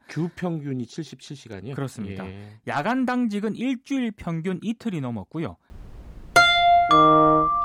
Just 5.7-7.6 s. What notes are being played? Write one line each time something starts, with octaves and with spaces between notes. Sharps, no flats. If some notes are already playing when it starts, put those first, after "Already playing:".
F5
D#3 D6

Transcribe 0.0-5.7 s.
주 평균이 77시간이요? 그렇습니다. 예. 야간 당직은 일주일 평균 이틀이 넘었고요.